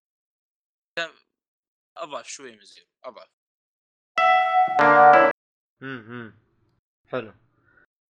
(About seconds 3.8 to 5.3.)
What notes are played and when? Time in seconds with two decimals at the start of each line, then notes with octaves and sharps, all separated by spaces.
4.18 E5 F#5
4.79 D3 A#3
4.94 F#5
5.13 E4 C#5